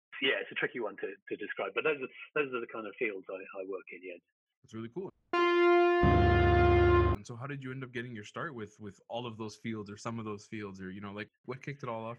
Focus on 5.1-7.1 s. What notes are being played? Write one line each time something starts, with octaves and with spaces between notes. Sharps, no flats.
F4
D2 G2 C3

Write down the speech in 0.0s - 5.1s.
Yeah, it's a tricky one to, to describe, but those are those are the kind of fields I, I work in. Yeah. That's really cool.